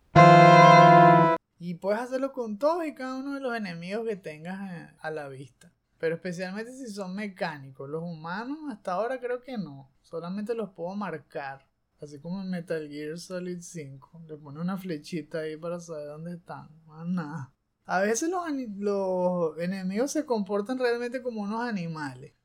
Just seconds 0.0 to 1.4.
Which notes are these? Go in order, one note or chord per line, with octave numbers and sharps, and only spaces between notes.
D#3 F3 E4 F4 B4 C5